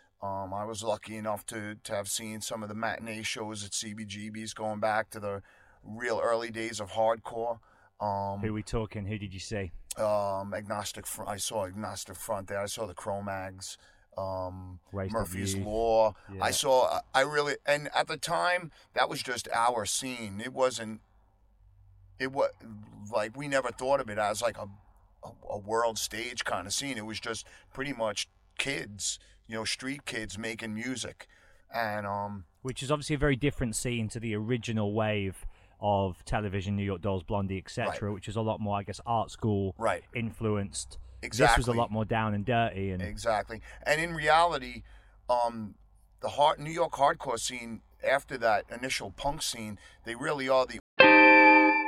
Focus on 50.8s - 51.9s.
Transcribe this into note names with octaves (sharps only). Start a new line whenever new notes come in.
D#4 G4 C5 A5 D7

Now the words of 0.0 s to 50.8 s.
Um, I was lucky enough to, to have seen some of the matinee shows at CBGB's going back to the real early days of hardcore. Um, Who we talking? Who did you see? um, agnostic front. I saw agnostic front there. I saw the Cro-Mags, um, Murphy's Law. Yeah. I saw. I really and at the time that was just our scene. It wasn't. It was like we never thought of it as like a a, a world stage kind of scene. It was just pretty much kids, you know, street kids making music, and um, Which is obviously a very different scene to the original wave of television, New York Dolls, Blondie, etc., Right. which is a lot more, I guess, art school Right. influenced. This was a lot more down and dirty, and Exactly. And in reality, um, the hard, New York hardcore scene, after that initial punk scene, they really are the